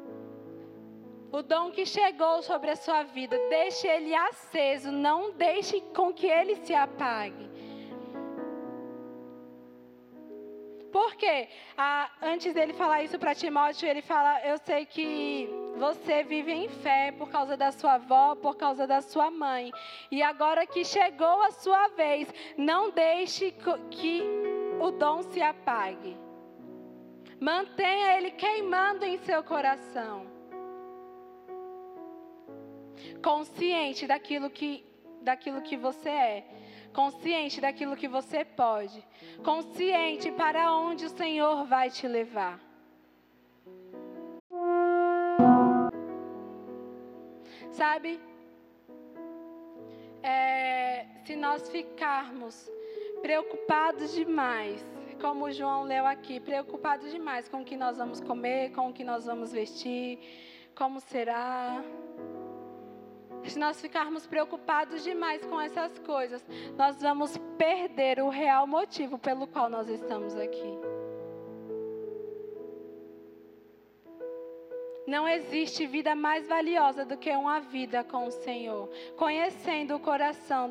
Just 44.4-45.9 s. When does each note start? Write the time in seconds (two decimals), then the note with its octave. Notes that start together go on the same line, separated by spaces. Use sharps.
44.53 F4
45.39 B3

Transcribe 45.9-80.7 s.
Sabe, é, se nós ficarmos preocupados demais, como o João leu aqui, preocupados demais com o que nós vamos comer, com o que nós vamos vestir, como será se nós ficarmos preocupados demais com essas coisas, nós vamos perder o real motivo pelo qual nós estamos aqui. Não existe vida mais valiosa do que uma vida com o Senhor, conhecendo o coração